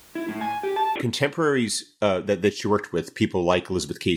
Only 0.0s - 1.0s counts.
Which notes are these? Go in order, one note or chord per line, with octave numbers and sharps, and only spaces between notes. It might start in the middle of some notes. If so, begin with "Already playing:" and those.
E4
A2
G#5
G4
A5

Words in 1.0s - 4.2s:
contemporaries uh, that that she worked with, people like Elizabeth Cady